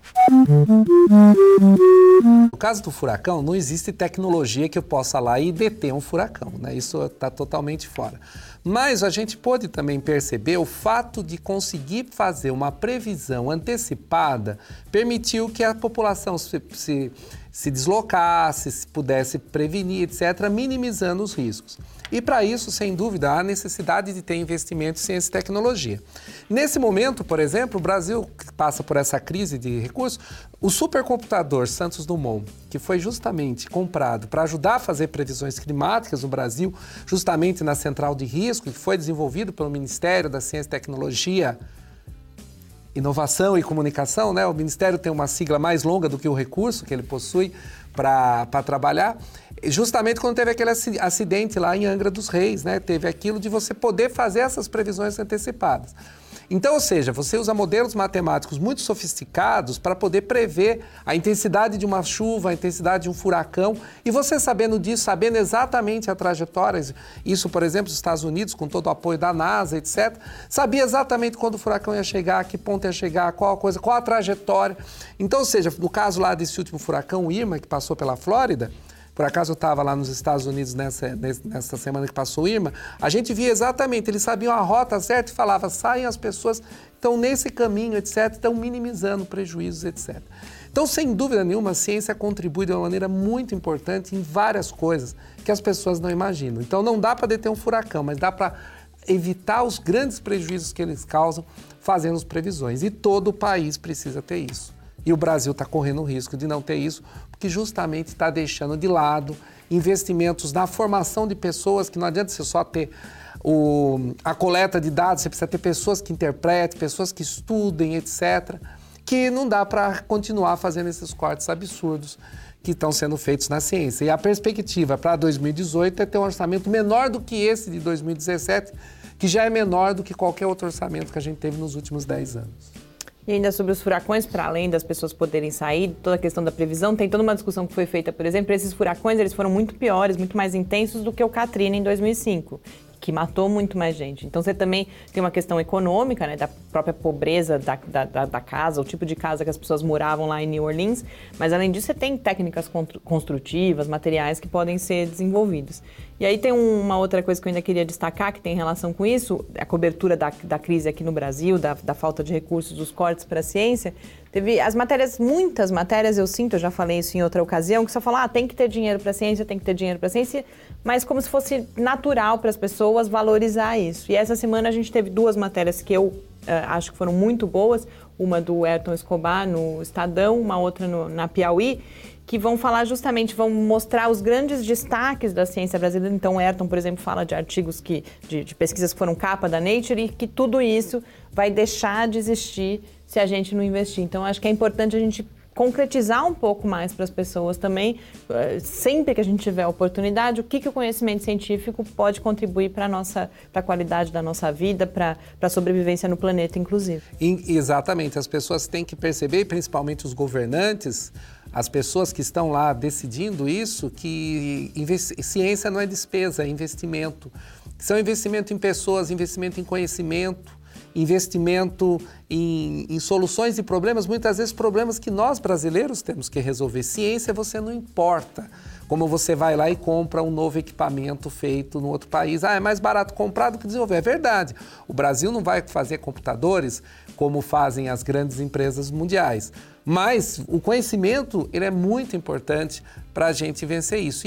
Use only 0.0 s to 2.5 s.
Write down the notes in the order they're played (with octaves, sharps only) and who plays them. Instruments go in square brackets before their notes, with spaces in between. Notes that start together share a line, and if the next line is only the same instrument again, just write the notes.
[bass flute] F#5
C4
D3
A3
F4
G#3
G4
G3
F#4
A#3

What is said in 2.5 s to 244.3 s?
O caso do furacão, não existe tecnologia que eu possa lá e deter um furacão, né? Isso está totalmente fora. Mas a gente pode também perceber o fato de conseguir fazer uma previsão antecipada permitiu que a população se, se, se deslocasse, se pudesse prevenir, etc., minimizando os riscos. E para isso, sem dúvida, há necessidade de ter investimento em ciência e tecnologia. Nesse momento, por exemplo, o Brasil passa por essa crise de recursos. O supercomputador Santos Dumont, que foi justamente comprado para ajudar a fazer previsões climáticas no Brasil, justamente na central de risco, que foi desenvolvido pelo Ministério da Ciência e Tecnologia, Inovação e Comunicação, né? O Ministério tem uma sigla mais longa do que o recurso que ele possui para trabalhar justamente quando teve aquele acidente lá em Angra dos Reis, né? Teve aquilo de você poder fazer essas previsões antecipadas. Então, ou seja, você usa modelos matemáticos muito sofisticados para poder prever a intensidade de uma chuva, a intensidade de um furacão, e você sabendo disso, sabendo exatamente a trajetória, isso, por exemplo, os Estados Unidos, com todo o apoio da NASA, etc., sabia exatamente quando o furacão ia chegar, que ponto ia chegar, qual a coisa, qual a trajetória. Então, ou seja, no caso lá desse último furacão Irma, que passou pela Flórida, por acaso eu estava lá nos Estados Unidos nessa, nessa semana que passou o Irma, a gente via exatamente, eles sabiam a rota certa e falava, saem as pessoas, estão nesse caminho, etc., estão minimizando prejuízos, etc. Então, sem dúvida nenhuma, a ciência contribui de uma maneira muito importante em várias coisas que as pessoas não imaginam. Então, não dá para deter um furacão, mas dá para evitar os grandes prejuízos que eles causam fazendo as previsões. E todo o país precisa ter isso. E o Brasil está correndo o risco de não ter isso, porque justamente está deixando de lado investimentos na formação de pessoas, que não adianta você só ter o, a coleta de dados, você precisa ter pessoas que interpretem, pessoas que estudem, etc. Que não dá para continuar fazendo esses cortes absurdos que estão sendo feitos na ciência. E a perspectiva para 2018 é ter um orçamento menor do que esse de 2017, que já é menor do que qualquer outro orçamento que a gente teve nos últimos 10 anos. E ainda sobre os furacões, para além das pessoas poderem sair, toda a questão da previsão, tem toda uma discussão que foi feita, por exemplo, esses furacões eles foram muito piores, muito mais intensos do que o Katrina em 2005 que matou muito mais gente. Então você também tem uma questão econômica, né, da própria pobreza da, da, da, casa, o tipo de casa que as pessoas moravam lá em New Orleans, mas além disso você tem técnicas construtivas, materiais que podem ser desenvolvidos. E aí tem uma outra coisa que eu ainda queria destacar que tem relação com isso, a cobertura da, da crise aqui no Brasil, da, da falta de recursos, dos cortes para a ciência. Teve as matérias, muitas matérias, eu sinto, eu já falei isso em outra ocasião, que só falam, ah, tem que ter dinheiro para ciência, tem que ter dinheiro para ciência, mas como se fosse natural para as pessoas valorizar isso. E essa semana a gente teve duas matérias que eu uh, acho que foram muito boas, uma do Ayrton Escobar no Estadão, uma outra no, na Piauí, que vão falar justamente, vão mostrar os grandes destaques da ciência brasileira. Então, Ayrton, por exemplo, fala de artigos que, de, de pesquisas que foram capa da Nature e que tudo isso vai deixar de existir se a gente não investir. Então, acho que é importante a gente concretizar um pouco mais para as pessoas também, eh, sempre que a gente tiver a oportunidade, o que, que o conhecimento científico pode contribuir para a nossa para qualidade da nossa vida, para a sobrevivência no planeta, inclusive. Exatamente, as pessoas têm que perceber, principalmente os governantes, as pessoas que estão lá decidindo isso, que ciência não é despesa, é investimento. São investimento em pessoas, investimento em conhecimento, investimento em, em, soluções de problemas, muitas vezes problemas que nós brasileiros temos que resolver. Ciência você não importa como você vai lá e compra um novo equipamento feito no outro país. Ah, é mais barato comprar do que desenvolver. É verdade. O Brasil não vai fazer computadores como fazem as grandes empresas mundiais. Mas o conhecimento ele é muito importante para a gente vencer isso.